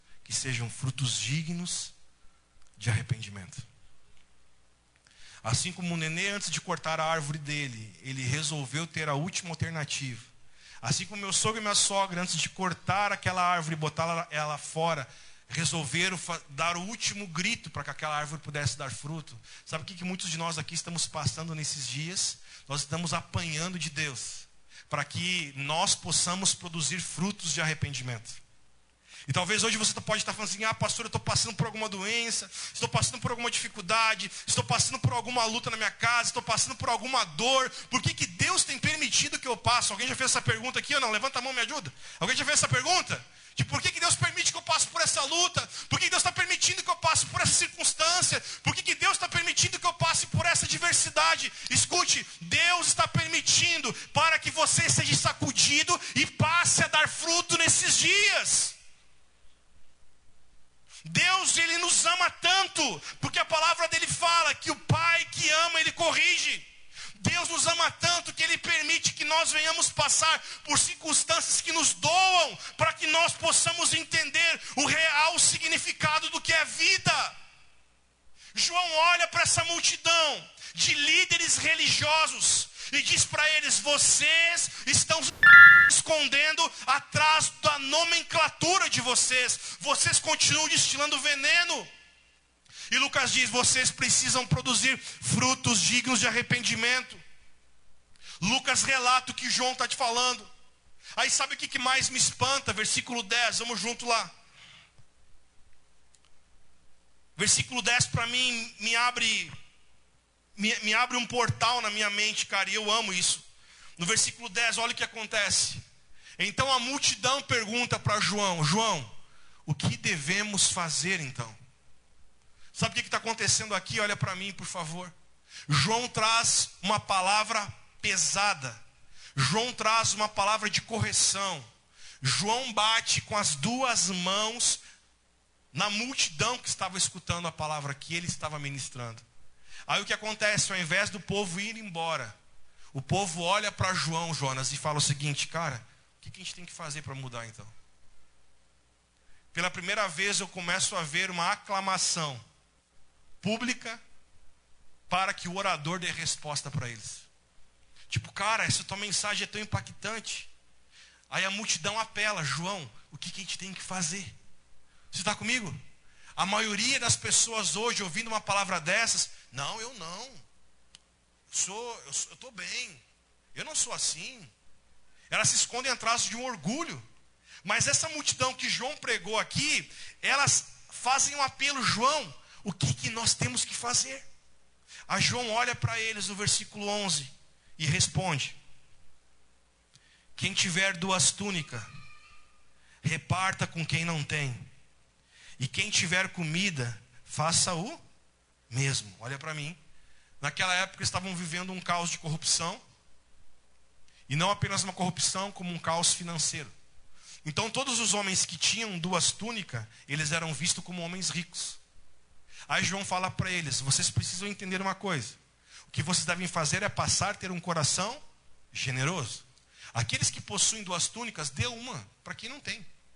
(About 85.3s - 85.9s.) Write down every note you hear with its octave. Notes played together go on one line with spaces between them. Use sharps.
F6 G#6 A6 B6